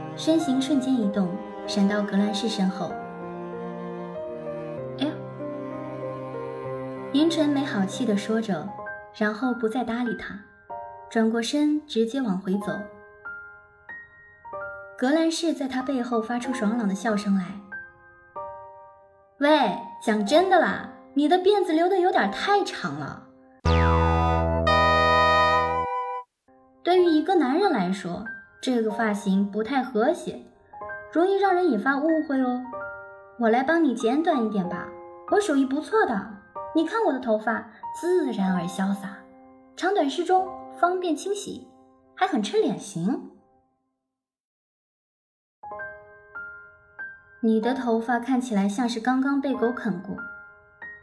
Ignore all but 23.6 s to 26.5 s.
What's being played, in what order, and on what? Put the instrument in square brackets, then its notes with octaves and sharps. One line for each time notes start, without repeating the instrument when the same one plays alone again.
[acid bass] E2 [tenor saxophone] B3 [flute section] B4 A5
[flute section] B4 G5 B5 [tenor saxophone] D#5